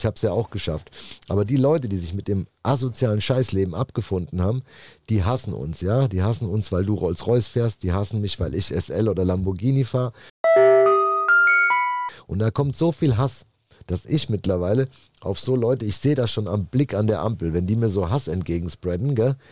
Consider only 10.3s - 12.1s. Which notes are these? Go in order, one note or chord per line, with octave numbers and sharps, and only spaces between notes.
E5
G4
D#6
F6
C#7
B5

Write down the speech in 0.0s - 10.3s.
Ich habe es ja auch geschafft. Aber die Leute, die sich mit dem asozialen Scheißleben abgefunden haben, die hassen uns, ja. Die hassen uns, weil du Rolls-Royce fährst. Die hassen mich, weil ich SL oder Lamborghini fahre.